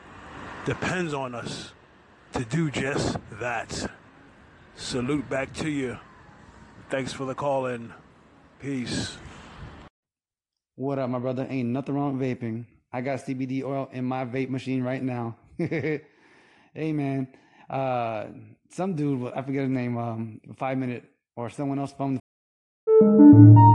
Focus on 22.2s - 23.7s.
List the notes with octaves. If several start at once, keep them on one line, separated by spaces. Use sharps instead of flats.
A4
G#3
D4
A2
A#5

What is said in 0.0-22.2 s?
depends on us to do just that. Salute back to you. Thanks for the call in. Peace. What up, my brother? Ain't nothing wrong with vaping. I got CBD oil in my vape machine right now. hey, man. Uh, some dude, I forget his name, um, five minute or someone else from the